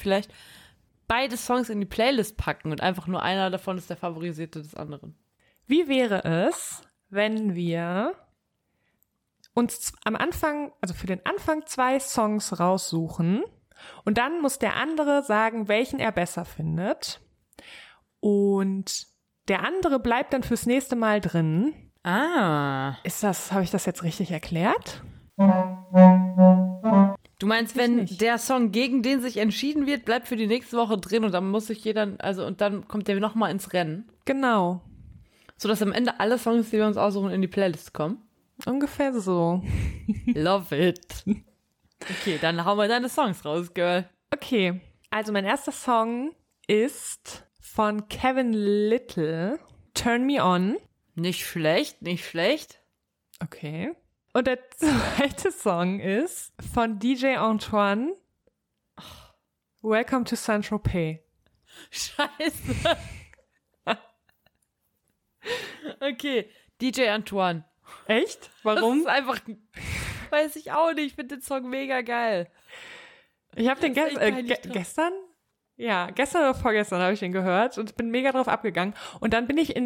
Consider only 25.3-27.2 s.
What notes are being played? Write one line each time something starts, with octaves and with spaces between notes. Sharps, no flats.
G3
F#3
F#3
F#3
A3
G3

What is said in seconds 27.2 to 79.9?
Du meinst, wenn der Song, gegen den sich entschieden wird, bleibt für die nächste Woche drin und dann muss sich jeder, also und dann kommt der nochmal ins Rennen. Genau. Sodass am Ende alle Songs, die wir uns aussuchen, in die Playlist kommen. Ungefähr so. Love it. Okay, dann hauen wir deine Songs raus, Girl. Okay, also mein erster Song ist von Kevin Little, Turn Me On. Nicht schlecht, nicht schlecht. Okay. Und der zweite Song ist von DJ Antoine, Welcome to Saint-Tropez. Scheiße. okay, DJ Antoine. Echt? Das Warum? ist einfach, Weiß ich auch nicht. Ich finde den Song mega geil. Ich habe den Das gest äh, ge gestern, ja, gestern oder vorgestern habe ich den gehört und bin mega drauf abgegangen. Und dann bin ich in